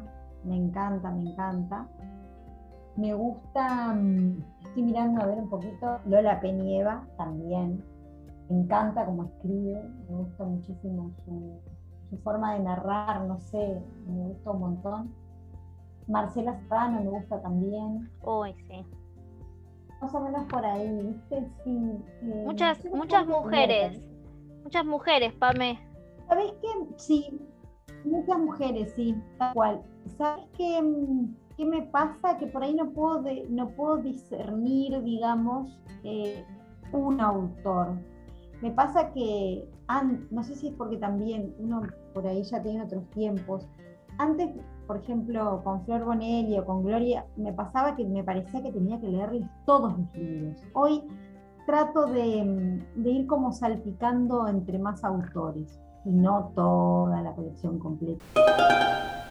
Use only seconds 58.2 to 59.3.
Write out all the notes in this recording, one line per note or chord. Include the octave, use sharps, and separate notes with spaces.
D#5
G5
F5
G5
G5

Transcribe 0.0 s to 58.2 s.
me encanta, me encanta. Me gusta, mm, estoy mirando a ver un poquito, Lola Penieva también. Me encanta cómo escribe, me gusta muchísimo su, su forma de narrar, no sé, me gusta un montón. Marcela Serrano me gusta también. Uy, sí. Más o menos por ahí, ¿viste? Sí. Eh, muchas, muchas mujeres. Muchas mujeres, Pame. ¿Sabes qué? Sí, muchas mujeres, sí, tal cual. ¿Sabes qué, qué me pasa? Que por ahí no puedo, no puedo discernir, digamos, eh, un autor. Me pasa que, no sé si es porque también uno por ahí ya tiene otros tiempos. Antes, por ejemplo, con Flor Bonelli o con Gloria, me pasaba que me parecía que tenía que leerles todos los libros. Hoy trato de, ir como salpicando entre más autores y no toda la colección completa.